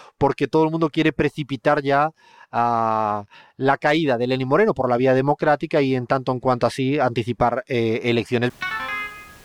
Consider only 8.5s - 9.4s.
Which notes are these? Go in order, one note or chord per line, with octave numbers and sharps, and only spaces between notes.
F#4
A4
C4
G#4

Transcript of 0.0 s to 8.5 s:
porque todo el mundo quiere precipitar ya a la caída de Lenín Moreno por la vía democrática y en tanto en cuanto así anticipar eh, elecciones.